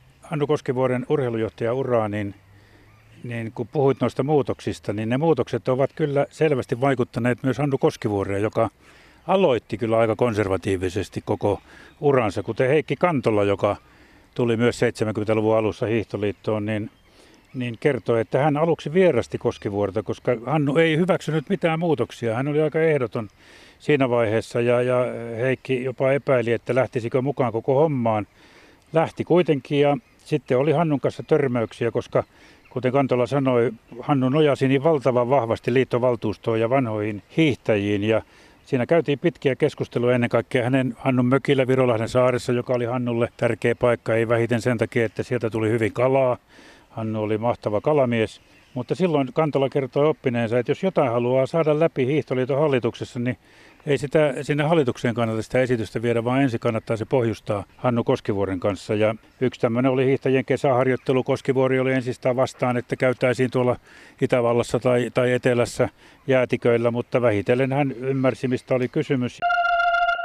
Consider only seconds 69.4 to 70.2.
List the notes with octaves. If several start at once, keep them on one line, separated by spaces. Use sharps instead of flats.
F5